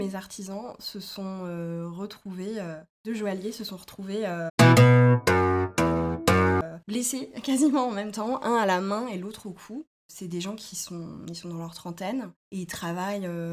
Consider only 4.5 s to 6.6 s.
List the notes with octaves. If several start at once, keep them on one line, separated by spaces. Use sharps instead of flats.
B2 E3
B2
F#2
E2
F#2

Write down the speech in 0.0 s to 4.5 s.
mes artisans se sont euh, retrouvés, euh, deux joailliers se sont retrouvés